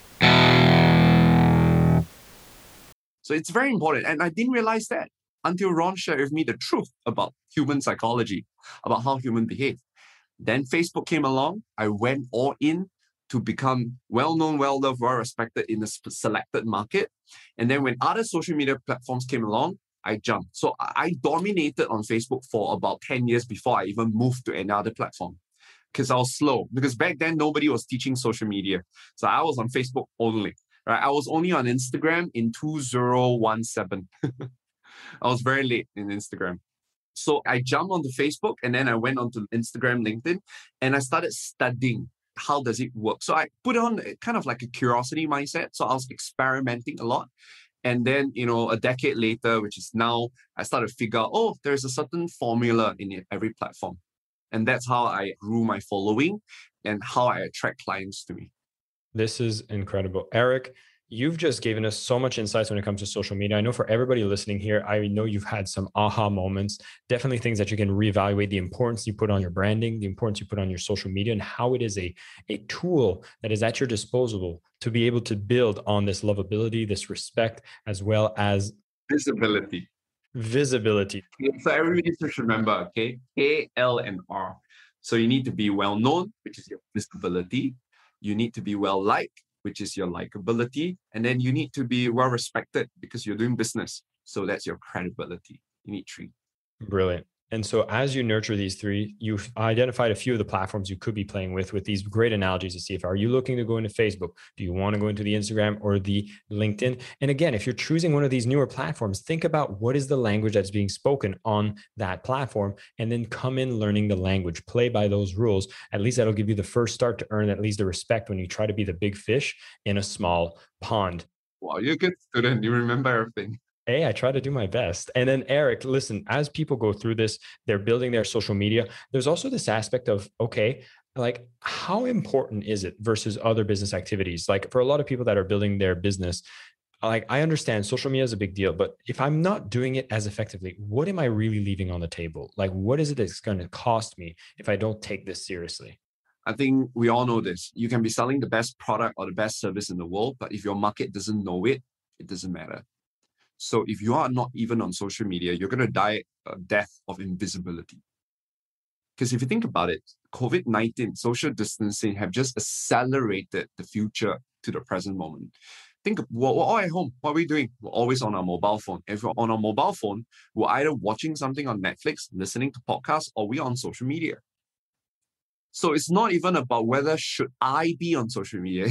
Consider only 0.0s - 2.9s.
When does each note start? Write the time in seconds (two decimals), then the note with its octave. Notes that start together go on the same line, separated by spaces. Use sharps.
0.22 E2 B2